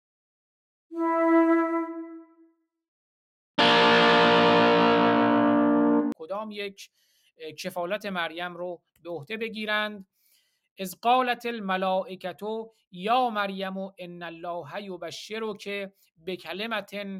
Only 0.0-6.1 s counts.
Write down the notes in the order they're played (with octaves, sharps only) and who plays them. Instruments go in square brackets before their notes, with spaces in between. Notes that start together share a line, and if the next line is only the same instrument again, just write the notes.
[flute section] E4
[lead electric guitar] A#3 D4